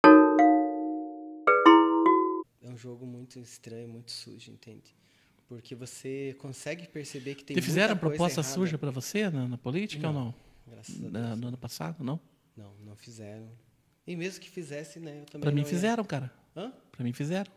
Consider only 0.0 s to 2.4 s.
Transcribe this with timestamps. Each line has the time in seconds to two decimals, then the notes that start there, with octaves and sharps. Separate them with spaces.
0.04 D#4 F#4 A4 A#4 C#5 A5
0.39 F5
1.47 G#4 B4 D5
1.66 E4 G#4 A#5 C6
2.06 F#4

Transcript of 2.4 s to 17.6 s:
é um jogo muito estranho, muito sujo, entende? Porque você consegue perceber que tem Te fizeram proposta errada. suja pra você na, na política ou não? Graças a Deus. Na- no ano passado, não? Não, não fizeram. E mesmo que fizesse, né? Eu também Pra mim não ia- fizeram, cara. Hã? Pra mim fizeram.